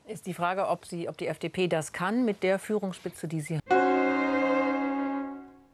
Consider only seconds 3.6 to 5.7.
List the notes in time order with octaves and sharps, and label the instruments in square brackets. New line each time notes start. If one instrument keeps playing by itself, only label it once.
[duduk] C#4 [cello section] D#4 C5 [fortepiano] F#4